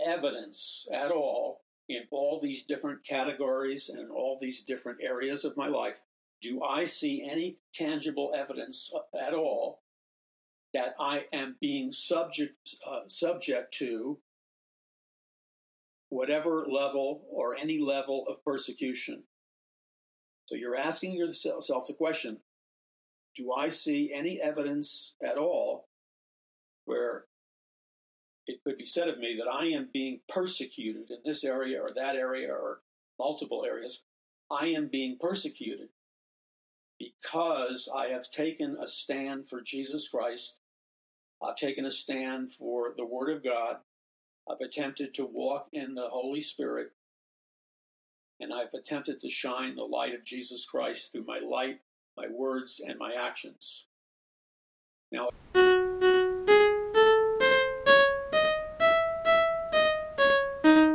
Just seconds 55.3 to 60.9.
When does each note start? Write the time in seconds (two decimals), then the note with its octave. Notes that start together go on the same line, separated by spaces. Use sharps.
55.55 F#4
56.02 F#4
56.48 G#4
56.95 A4
57.40 C5
57.87 C#5
58.33 D#5
58.80 E5
59.26 E5
59.73 D#5
60.18 C#5
60.64 D#4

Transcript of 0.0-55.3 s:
evidence at all in all these different categories and all these different areas of my life? Do I see any tangible evidence at all that I am being subject uh, subject to whatever level or any level of persecution. So you're asking yourself the question Do I see any evidence at all where it could be said of me that I am being persecuted in this area or that area or multiple areas? I am being persecuted because I have taken a stand for Jesus Christ. I've taken a stand for the Word of God. I've attempted to walk in the Holy Spirit, and I've attempted to shine the light of Jesus Christ through my light, my words, and my actions. Now,